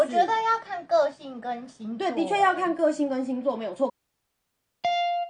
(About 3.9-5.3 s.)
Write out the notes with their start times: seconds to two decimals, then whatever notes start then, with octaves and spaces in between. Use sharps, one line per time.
4.85 F5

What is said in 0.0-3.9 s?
我觉得要看个性跟星座。对，的确要看个性跟星座没有错。